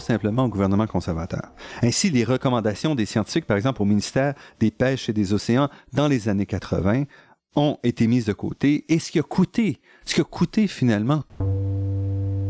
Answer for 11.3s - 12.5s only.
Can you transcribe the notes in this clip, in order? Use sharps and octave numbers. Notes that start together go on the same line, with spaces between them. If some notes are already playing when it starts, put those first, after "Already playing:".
G2